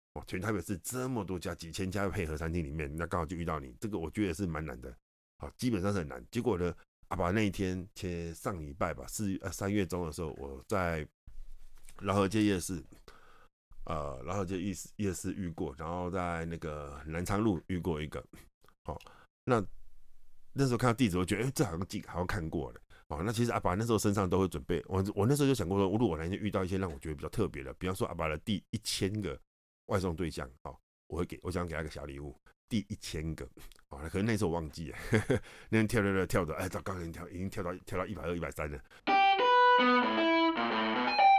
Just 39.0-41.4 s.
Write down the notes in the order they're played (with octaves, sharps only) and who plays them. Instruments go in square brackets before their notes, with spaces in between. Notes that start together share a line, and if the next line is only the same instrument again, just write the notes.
[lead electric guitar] G4
B4
B3
A2
E4
A#2
A2
B2
G#5
G5